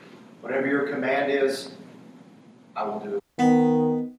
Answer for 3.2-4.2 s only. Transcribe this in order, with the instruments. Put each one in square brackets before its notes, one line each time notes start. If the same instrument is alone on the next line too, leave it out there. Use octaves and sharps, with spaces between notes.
[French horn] D#3 [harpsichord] B3